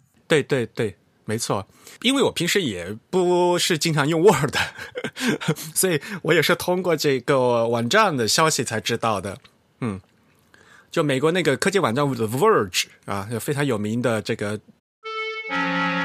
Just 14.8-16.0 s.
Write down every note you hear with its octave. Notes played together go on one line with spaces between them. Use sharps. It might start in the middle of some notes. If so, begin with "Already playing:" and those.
A4
F3 F#3 C#4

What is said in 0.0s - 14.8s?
对对对，没错。因为我平时也不是经常用 Word，所以我也是通过这个网站的消息才知道的。嗯，就美国那个科技网站 The Verge 啊，非常有名的这个